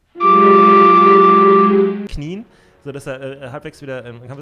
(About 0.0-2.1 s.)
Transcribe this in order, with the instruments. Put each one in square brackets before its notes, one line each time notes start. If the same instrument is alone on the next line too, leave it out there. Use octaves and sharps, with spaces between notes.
[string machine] F#3 G#3 G4 [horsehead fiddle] F4 [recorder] D6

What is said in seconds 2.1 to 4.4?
Knien, sodass er äh, halbwegs wieder im Kampf